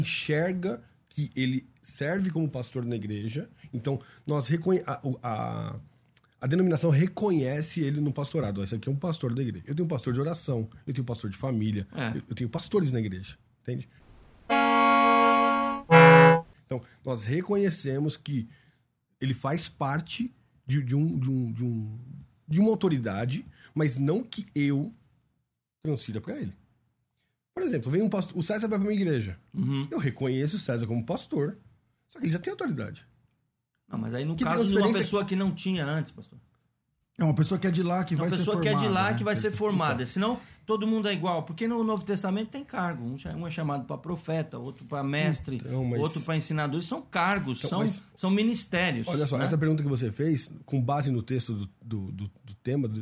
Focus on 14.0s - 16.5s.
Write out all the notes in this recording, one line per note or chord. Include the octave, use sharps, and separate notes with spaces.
A#3 C#4
C#3 E3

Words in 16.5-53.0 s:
Então, nós reconhecemos que ele faz parte de, de um, de, um, de, um, de uma autoridade, mas não que eu transfira para ele. Por exemplo, vem um pastor, o César vai para minha igreja. Uhum. Eu reconheço o César como pastor, só que ele já tem autoridade. Não, mas aí no Que caso de uma pessoa que não tinha antes, pastor. É uma pessoa que é de lá que uma vai ser pessoa formada. que é de lá né? que vai ser formada. Senão, todo mundo é igual. Porque no Novo Testamento tem cargo. Um é chamado para profeta, outro para mestre, Então, mas- outro para ensinador. São cargos, Então, são, mas- são ministérios. Olha só, né? essa pergunta que você fez, com base no texto do, do, do- do tema do